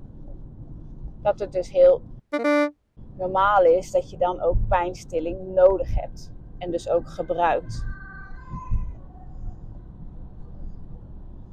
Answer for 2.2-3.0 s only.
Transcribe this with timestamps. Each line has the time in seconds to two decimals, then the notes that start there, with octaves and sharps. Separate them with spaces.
2.33 D4
2.39 A#3
2.44 D4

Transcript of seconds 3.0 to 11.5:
normaal is dat je dan ook pijnstilling nodig hebt. En dus ook gebruikt.